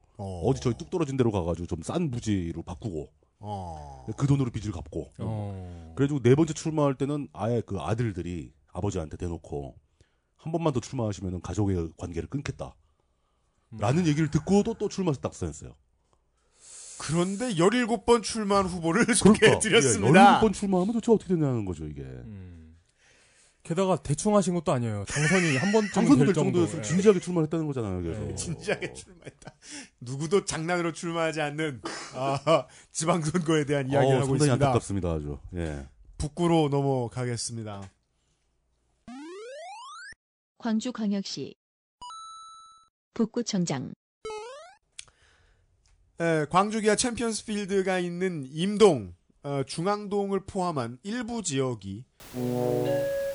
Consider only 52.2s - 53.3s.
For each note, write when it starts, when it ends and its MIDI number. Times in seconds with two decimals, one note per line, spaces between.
52.34 53.08 47
52.34 53.08 50
52.86 53.30 73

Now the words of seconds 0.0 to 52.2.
어. 어. 디 저희 뚝 떨어진 데로 가가지고 좀 싼 부지로 바꾸고 어. 그 돈으로 빚을 갚고. 어. 그래가지고 네 번째 출마할 때는 아예 그 아들들이 아버지한테 대놓고 한 번만 더 출마하시면은 가족의 관계를 끊겠다. 라는 얘기를 듣고도 또 출마해서 낙선했어요. 그런데 17번 출마한 후보를 그러니까 소개해드렸습니다. 예, 17번 출마하면 도대체 어떻게 되냐는 거죠, 이게. 음. 게다가 대충 하신 것도 아니에요. 당선이 한 번쯤 당선될 될 정도. 정도였으면 진지하게 출마했다는 거잖아요, 그래서. 네. 진지하게 출마했다. 누구도 장난으로 출마하지 않는 아, 지방선거에 대한 이야기를 어, 하고 상당히 있습니다. 안타깝습니다, 아주. 예. 북구로 넘어가겠습니다. 광주광역시 북구청장 에, 광주기아 챔피언스필드가 있는 임동, 어, 중앙동을 포함한 일부 지역이